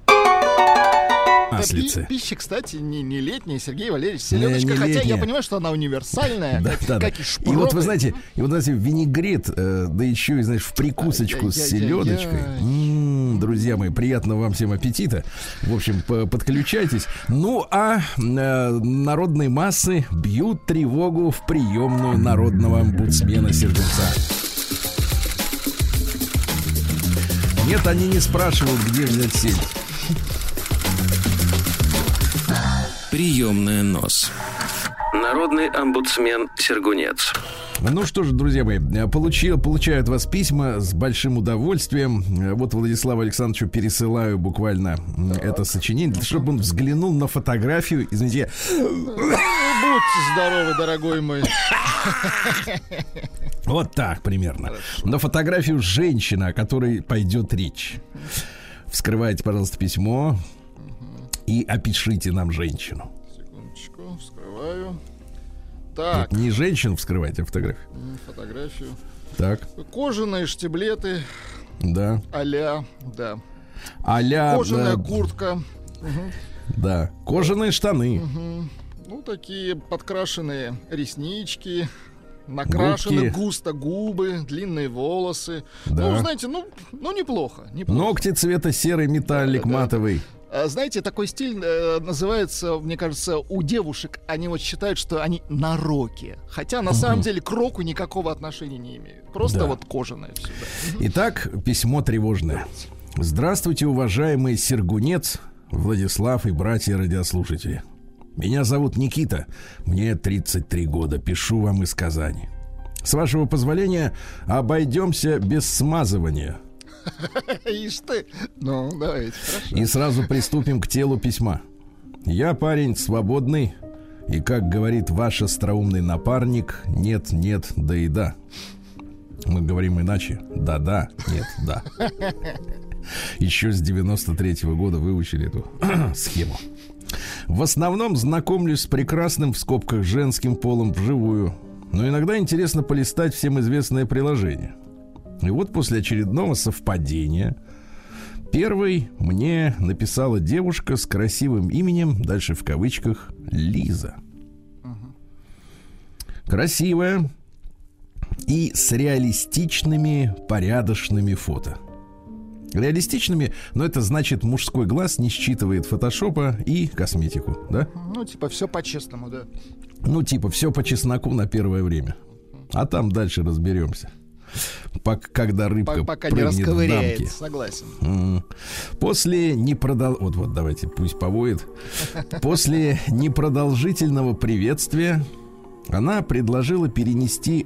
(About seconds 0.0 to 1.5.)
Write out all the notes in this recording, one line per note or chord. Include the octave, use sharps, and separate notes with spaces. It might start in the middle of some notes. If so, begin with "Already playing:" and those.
G#4 C5 D6
F#4 C#6
B4 D5
F#4 A#5
A5
B4 D5 G5 G#5
F#4 A5
B4 D5 A#5
F#4 B5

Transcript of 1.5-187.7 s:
маслице. пи- пища, кстати, не, не летняя, Сергей Валерьевич. Селедочка, не хотя я летняя. понимаю, что она универсальная, Да, как, да, да. как и И шпроты. вот вы знаете, и вот знаете, винегрет, э, да еще и, знаешь, в прикусочку с селедочкой. М, Друзья мои, приятного вам всем аппетита. В общем, по- подключайтесь. Ну, а э, народные массы бьют тревогу в приемную народного омбудсмена Сергунца. Нет, они не спрашивают, где взять сеть. Приемная нос. Народный омбудсмен Сергунец. Ну что же, друзья мои, получил, получаю от вас письма с большим удовольствием. Вот Владиславу Александровичу пересылаю буквально м, это сочинение, чтобы он взглянул на фотографию. Извините, Будьте здоровы, дорогой мой. вот так примерно. На фотографию женщины, о которой пойдет речь. Вскрывайте, пожалуйста, письмо и опишите нам женщину. Секундочку, вскрываю. Так, Не женщину вскрывайте, а фотографию. фотографию. Так, Кожаные штиблеты да. а-ля, да. А-ля... Кожаная э, куртка. Да. Кожаные штаны. Ну, такие подкрашенные реснички. Накрашены Губки. густо губы, длинные волосы. Да. Ну, знаете, ну, ну неплохо, неплохо. Ногти цвета серый металлик Да, да, да. А, Знаете, такой стиль э, называется, мне кажется, у девушек, они вот считают, что они на роке. Хотя на самом деле к року никакого отношения не имеют. Просто Да. вот кожаное все. Итак, письмо тревожное. Здравствуйте, уважаемый Сергунец, Владислав и братья радиослушатели. Меня зовут Никита, мне 33 года, пишу вам из Казани. С вашего позволения, обойдемся без смазывания. Ишь ты. Ну, давайте, хорошо. И сразу приступим к телу письма. Я парень свободный, и, как говорит ваш остроумный напарник, нет, нет, да и да. Мы говорим иначе. Да-да, нет, да. Еще с 93-го года выучили эту схему. В основном знакомлюсь с прекрасным в скобках женским полом вживую. Но иногда интересно полистать всем известное приложение. И вот после очередного совпадения первой мне написала девушка с красивым именем, дальше в кавычках, Лиза. Красивая и с реалистичными, порядочными фото. Реалистичными, но это значит мужской глаз не считывает фотошопа и косметику, да? Ну, типа, все по-честному, да. Ну, типа, все по чесноку на первое время. А там дальше разберемся. Пок- когда рыбка По- Пока не в расковыряет, дамки. согласен. М. После непродол... Вот, вот, давайте, пусть повоет. После непродолжительного приветствия она предложила перенести